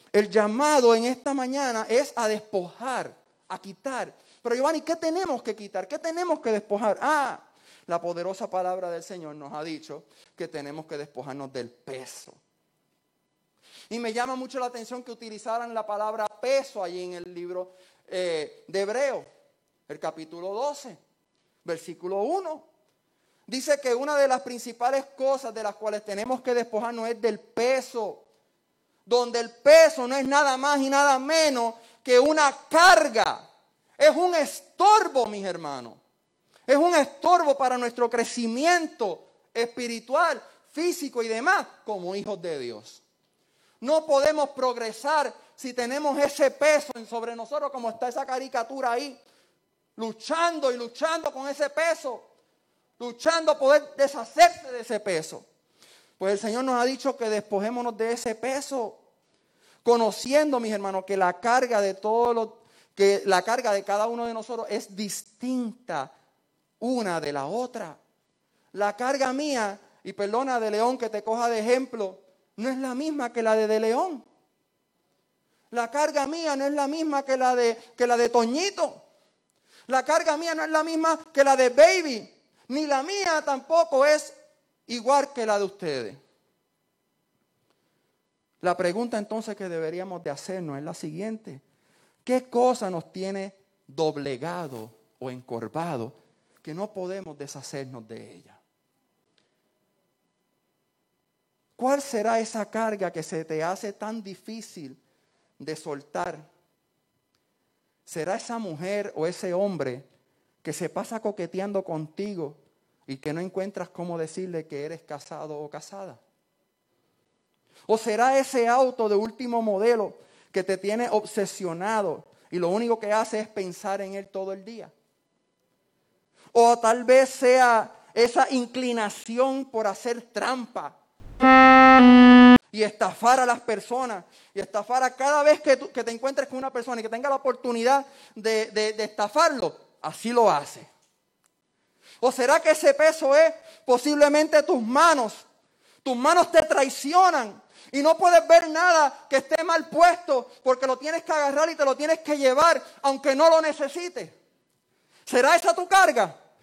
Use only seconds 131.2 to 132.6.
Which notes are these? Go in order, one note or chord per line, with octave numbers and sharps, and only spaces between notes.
C4
B3